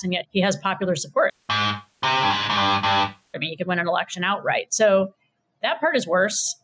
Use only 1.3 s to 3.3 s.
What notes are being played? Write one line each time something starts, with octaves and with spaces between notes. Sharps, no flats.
G#2
C3
G2
G#2
G#2
G2
G2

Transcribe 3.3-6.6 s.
I mean, he could win an election outright. So that part is worse.